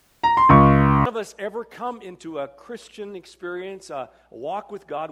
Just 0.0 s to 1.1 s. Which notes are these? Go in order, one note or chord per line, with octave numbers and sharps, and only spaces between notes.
A#5
C6
C#2 C#6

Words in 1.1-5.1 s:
of us ever come into a Christian experience, a walk with God